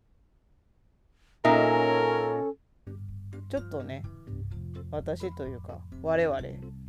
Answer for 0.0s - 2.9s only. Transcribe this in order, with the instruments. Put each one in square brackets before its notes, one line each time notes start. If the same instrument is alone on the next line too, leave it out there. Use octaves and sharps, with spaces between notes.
[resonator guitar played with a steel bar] A#2 D#4 E5 [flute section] C#4 A4 [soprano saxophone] A#4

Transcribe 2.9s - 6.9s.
ちょっとね私というか我々